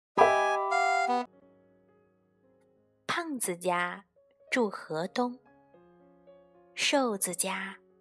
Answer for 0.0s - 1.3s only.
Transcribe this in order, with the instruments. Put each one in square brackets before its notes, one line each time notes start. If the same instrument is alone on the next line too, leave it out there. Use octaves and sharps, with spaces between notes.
[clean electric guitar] G4 [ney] D#5 [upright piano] E5 B5 [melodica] G#5
[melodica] F5 [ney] F#5
[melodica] B3